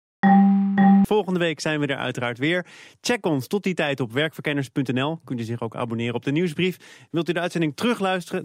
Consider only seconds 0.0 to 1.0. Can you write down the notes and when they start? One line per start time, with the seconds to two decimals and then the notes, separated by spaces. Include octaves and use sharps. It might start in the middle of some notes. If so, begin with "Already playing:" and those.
0.23 G3
0.78 G3